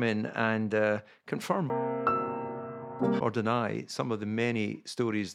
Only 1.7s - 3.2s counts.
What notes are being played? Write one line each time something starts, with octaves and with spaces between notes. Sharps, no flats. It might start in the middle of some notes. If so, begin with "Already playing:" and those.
Already playing: C3 A#3
E6
C3 G3 A#3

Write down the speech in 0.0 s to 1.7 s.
in and uh, confirm